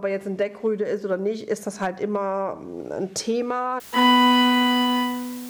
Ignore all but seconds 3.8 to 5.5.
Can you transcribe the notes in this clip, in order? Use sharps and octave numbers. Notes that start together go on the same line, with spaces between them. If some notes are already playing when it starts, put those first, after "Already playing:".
B3 B5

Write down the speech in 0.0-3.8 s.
er jetzt ein Deckrüde ist oder nicht, ist das halt immer ein Thema.